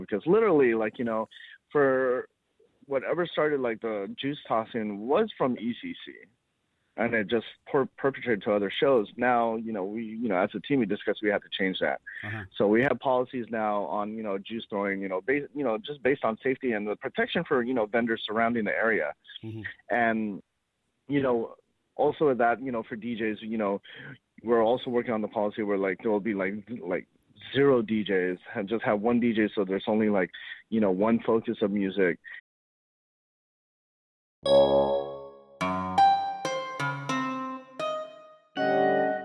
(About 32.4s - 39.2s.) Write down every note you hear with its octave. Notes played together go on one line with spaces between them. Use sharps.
C#2 C#5
F#2
G5
C5
C#3
C4
D#5
A2 D3 G3 C#4 D#5 F#5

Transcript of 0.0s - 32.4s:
Because literally, like, you know, for whatever started like the juice tossing was from ECC, and it just per- perpetrated to other shows. Now, you know, we, you know, as a team, we discussed we had to change that. Uh-huh. So we have policies now on, you know, juice throwing, you know, based, you know, just based on safety and the protection for, you know, vendors surrounding the area. Mhm. And, you know, also that, you know, for DJs, you know, we're also working on the policy where like there will be like like zero DJs and just have one DJ so there's only like, you know, one focus of music